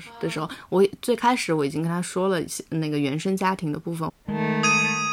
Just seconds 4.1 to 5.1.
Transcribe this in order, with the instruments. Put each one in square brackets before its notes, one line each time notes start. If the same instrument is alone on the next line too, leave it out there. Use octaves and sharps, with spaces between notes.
[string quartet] D#3 A3 [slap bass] G#3
[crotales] D#6 G#6 D#7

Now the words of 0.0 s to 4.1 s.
的时候，我最开始我已经跟他说了那个原生家庭的部分。